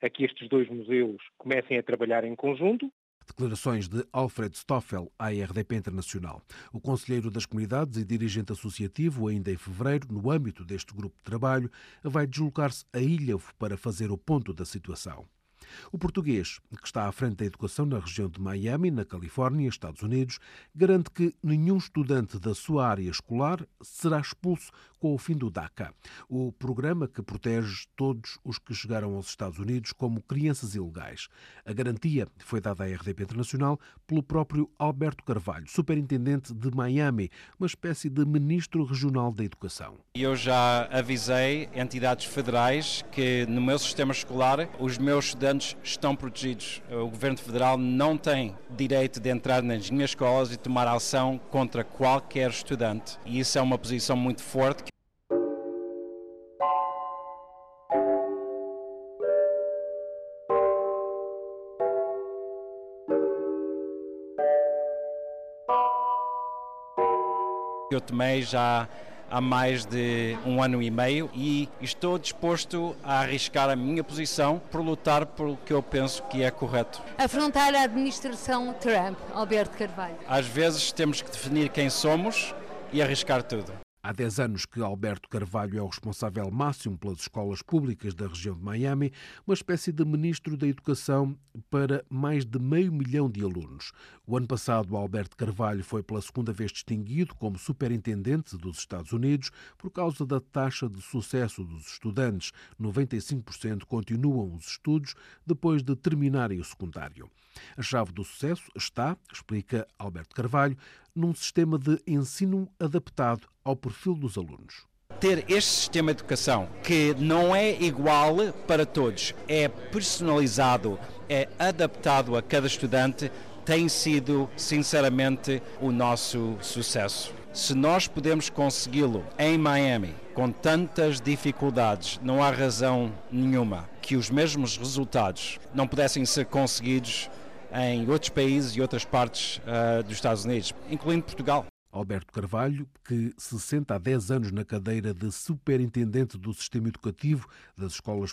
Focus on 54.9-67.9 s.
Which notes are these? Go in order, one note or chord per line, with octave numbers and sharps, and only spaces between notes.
D4 F4 A4 C#5
C#5 F#5 A5 C6
D4 G4 C5 E5 G#5
G#4 B4 D5
G4 A#4 D5 G5 C6
G4 B4 E5 G#5
D#4 G4 A#4 C#5
A4 D5 F#5
B4 D#5 F#5 B5 D6
F#4 A#4 D#5 G5 B5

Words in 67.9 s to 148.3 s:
que eu tomei já há mais de um ano e meio e estou disposto a arriscar a minha posição por lutar pelo que eu penso que é correto. Afrontar a administração Trump, Alberto Carvalho. Às vezes temos que definir quem somos e arriscar tudo. Há 10 anos que Alberto Carvalho é o responsável máximo pelas escolas públicas da região de Miami, uma espécie de ministro da Educação para mais de meio milhão de alunos. O ano passado, Alberto Carvalho foi pela segunda vez distinguido como superintendente dos Estados Unidos por causa da taxa de sucesso dos estudantes. 95% continuam os estudos depois de terminarem o secundário. A chave do sucesso está, explica Alberto Carvalho, num sistema de ensino adaptado ao perfil dos alunos ter este sistema de educação que não é igual para todos, é personalizado, é adaptado a cada estudante, tem sido, sinceramente, o nosso sucesso. Se nós podemos consegui-lo em Miami, com tantas dificuldades, não há razão nenhuma que os mesmos resultados não pudessem ser conseguidos em outros países e outras partes uh, dos Estados Unidos, incluindo Portugal. Alberto Carvalho, que se senta há 10 anos na cadeira de superintendente do sistema educativo das escolas